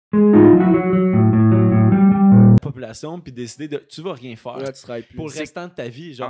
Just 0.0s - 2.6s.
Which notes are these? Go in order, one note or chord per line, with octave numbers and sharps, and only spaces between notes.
G#3
A2 D#4 F4
F#3
E4 F#4
F#3
F#3
A2
A2
F#3
A2
G3
G3
A#2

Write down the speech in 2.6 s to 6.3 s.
population puis décider de. Tu vas rien faire. Là, tu travailles plus. pour le restant de ta vie. Genre,